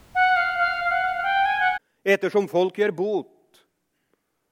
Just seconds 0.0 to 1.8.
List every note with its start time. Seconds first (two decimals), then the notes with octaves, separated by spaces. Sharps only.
0.15 F#5
0.36 F5
0.58 F5
0.84 F5
0.91 F#5
1.17 F#5
1.23 G5
1.45 G#5
1.60 F#5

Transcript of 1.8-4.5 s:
ettersom folk gjør bot.